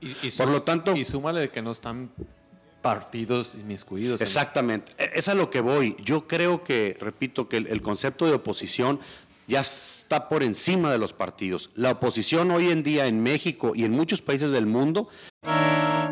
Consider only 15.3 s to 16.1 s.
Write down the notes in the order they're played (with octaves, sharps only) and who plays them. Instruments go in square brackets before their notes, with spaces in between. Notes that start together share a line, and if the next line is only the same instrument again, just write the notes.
[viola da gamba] D#3 D4 C#5 [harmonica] A#3 A#4 E5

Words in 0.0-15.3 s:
Y, por lo tanto, y súmale de que no están partidos inmiscuidos. Exactamente, e, es a lo que voy. Yo creo que, repito, que el concepto de oposición ya está por encima de los partidos. La oposición hoy en día en México y en muchos países del mundo